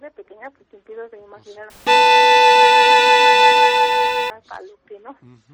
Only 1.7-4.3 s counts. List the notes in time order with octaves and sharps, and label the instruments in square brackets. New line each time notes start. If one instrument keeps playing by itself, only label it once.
[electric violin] B4 A5